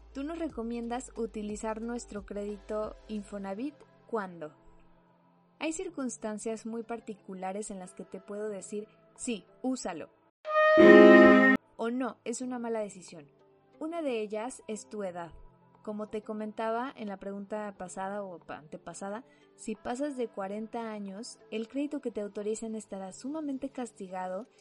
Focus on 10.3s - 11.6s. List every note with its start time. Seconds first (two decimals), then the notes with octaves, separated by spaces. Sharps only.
10.48 D#5
10.78 G#3 C4 E4 F4 G#4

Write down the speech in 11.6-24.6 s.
o no, es una mala decisión. Una de ellas es tu edad. Como te comentaba en la pregunta pasada o antepasada, si pasas de 40 años, el crédito que te autoricen estará sumamente castigado